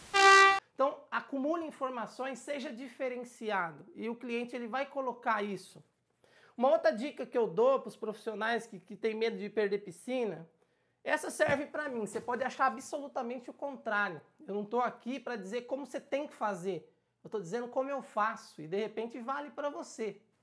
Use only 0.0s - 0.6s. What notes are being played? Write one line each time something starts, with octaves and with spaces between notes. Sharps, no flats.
G4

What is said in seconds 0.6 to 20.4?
Então, acumule informações, seja diferenciado e o cliente ele vai colocar isso. Uma outra dica que eu dou para os profissionais que, que têm medo de perder piscina, essa serve para mim. Você pode achar absolutamente o contrário. Eu não estou aqui para dizer como você tem que fazer. Eu estou dizendo como eu faço e de repente vale para você.